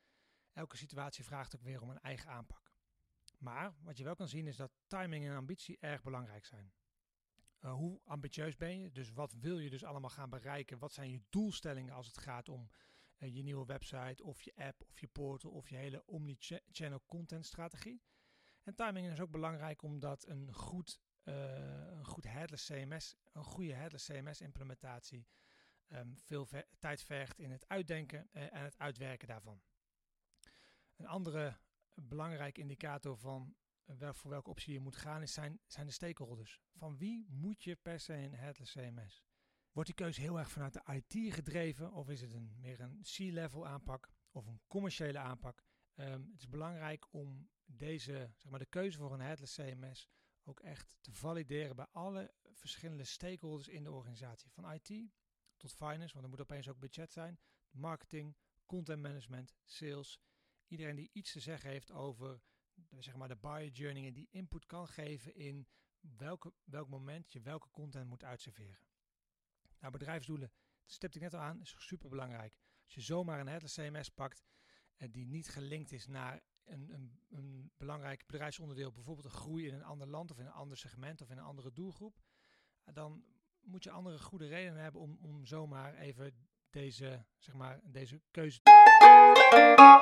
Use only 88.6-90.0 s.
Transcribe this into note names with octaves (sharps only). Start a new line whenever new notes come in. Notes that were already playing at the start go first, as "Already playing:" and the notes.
G#4
A5
B3 G4 G#4
C5 C#5 G5
A#3 D4
C#4 G#4 C#5 D#6